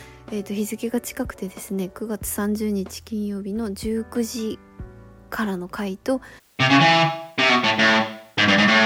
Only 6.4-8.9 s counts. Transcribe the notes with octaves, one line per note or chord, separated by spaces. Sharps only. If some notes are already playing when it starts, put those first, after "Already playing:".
C3
C#3
E3
C3
B2
A2
A2
G#2
G2
G#2
A2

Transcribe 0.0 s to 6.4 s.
えーと日付が近くてですね9月30日金曜日の19時 からの回と